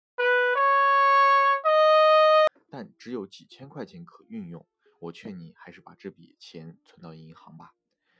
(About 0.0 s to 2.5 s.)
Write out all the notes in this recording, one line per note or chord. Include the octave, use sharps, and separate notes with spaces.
B4
C#5
D#5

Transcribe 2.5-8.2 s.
但只有几千块钱可运用，我劝你还是把这笔钱存到银行吧。